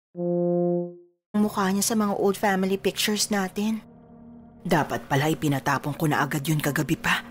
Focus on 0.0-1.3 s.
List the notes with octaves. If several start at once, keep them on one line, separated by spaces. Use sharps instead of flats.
F3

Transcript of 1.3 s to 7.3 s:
ang mukha niya sa mga old family pictures natin. Dapat pala ipinatapon ko na agad yun kagabi pa.